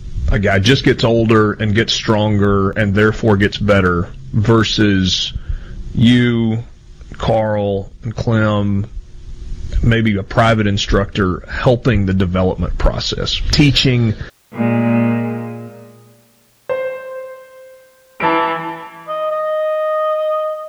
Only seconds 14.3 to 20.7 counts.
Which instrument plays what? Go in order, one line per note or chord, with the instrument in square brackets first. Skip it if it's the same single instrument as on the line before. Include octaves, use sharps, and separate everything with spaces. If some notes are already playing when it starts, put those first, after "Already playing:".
[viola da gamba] A#2 G#3
[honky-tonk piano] C5
[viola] E3 [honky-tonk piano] A5 D7
[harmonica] D#5
D#5